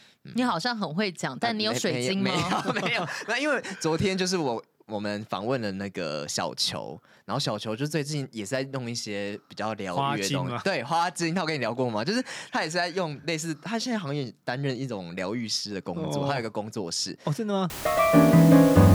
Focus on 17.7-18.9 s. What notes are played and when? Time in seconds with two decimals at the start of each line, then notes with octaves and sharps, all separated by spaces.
17.85 D#5 F5 C#6 E6
17.97 E5 D6 D7
18.13 E3 A#3 C#4 D4 G4
18.32 E3 G#3 D#4 B6
18.51 C#4 D4 C5 D#5
18.75 E2 G2 F#3 G#3 B3 C#4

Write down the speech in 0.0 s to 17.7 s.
你好像很会讲，但你有水晶吗？没有，没有。那因为昨天就是我。我们访问了那个小球，然后小球就最近也是在弄一些比较疗愈的东西，对花精，他有跟你聊过吗？就是他也是在用类似，他现在好像也担任一种疗愈师的工作，他有一个工作室。哦，真的吗？